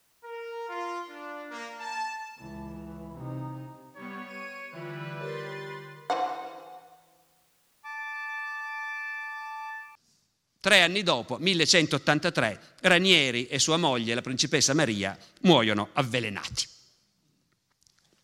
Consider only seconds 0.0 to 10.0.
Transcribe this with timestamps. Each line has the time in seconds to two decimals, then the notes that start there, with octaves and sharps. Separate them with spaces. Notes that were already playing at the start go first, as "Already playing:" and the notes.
0.25 A#4
0.69 F4
1.09 D4
1.51 A#3
1.80 A5
2.38 C#2 E3
3.17 C3 D#4
3.96 G3 B3 C#5
4.28 D#7
4.72 D3 E3 G3 E4 F4 B4
5.20 G4 A#4 C#5 C6 A6
6.10 E3 C5 F#5
7.84 A5 D6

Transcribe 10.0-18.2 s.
Tre anni dopo, 1183, Ranieri e sua moglie, la principessa Maria, muoiono avvelenati.